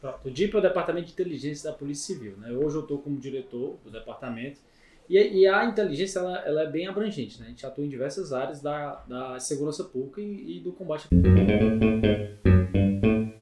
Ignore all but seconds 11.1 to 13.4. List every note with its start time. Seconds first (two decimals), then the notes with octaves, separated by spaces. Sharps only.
11.12 F2
11.24 F#2
11.36 G2
11.48 G#2
11.60 A2
11.81 A2
12.03 G#2
12.45 F#2
12.74 G2
13.03 A2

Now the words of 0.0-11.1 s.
Pronto, o DIP é o Departamento de Inteligência da Polícia Civil. Né? Hoje eu estou como diretor do departamento. E, e a inteligência ela, ela, é bem abrangente. Né? A gente atua em diversas áreas da, da segurança pública e, e do combate à